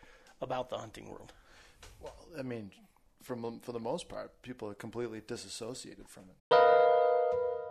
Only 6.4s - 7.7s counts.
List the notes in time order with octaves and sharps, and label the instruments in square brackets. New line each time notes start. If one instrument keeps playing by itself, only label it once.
[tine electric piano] A#4 B4 D#5 F5